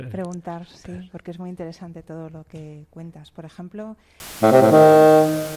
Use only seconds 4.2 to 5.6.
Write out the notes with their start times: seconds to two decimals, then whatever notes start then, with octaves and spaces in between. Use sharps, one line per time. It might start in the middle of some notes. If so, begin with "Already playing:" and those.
4.42 A2
4.52 C3
4.61 A2
4.71 D#3